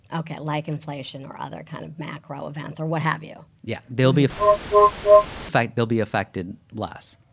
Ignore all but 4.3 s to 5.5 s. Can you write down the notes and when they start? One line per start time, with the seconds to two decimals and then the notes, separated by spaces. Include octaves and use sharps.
4.38 G#4 D#5 C6
4.71 G#4 D#5 C6
5.04 G#4 D#5 C6